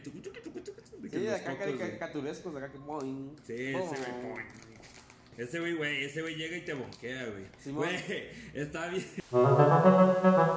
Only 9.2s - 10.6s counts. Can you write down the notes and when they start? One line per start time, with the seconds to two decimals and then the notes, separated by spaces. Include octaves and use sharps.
9.34 B2
9.45 C#3
9.58 D3
9.70 E3
9.84 F#3
9.97 F#3
10.24 F#3
10.37 E3